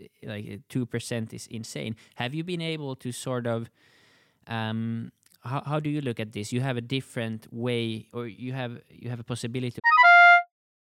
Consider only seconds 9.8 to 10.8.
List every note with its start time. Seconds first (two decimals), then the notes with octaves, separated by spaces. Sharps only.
9.85 A#5
9.91 D#6
9.98 B5
10.04 F5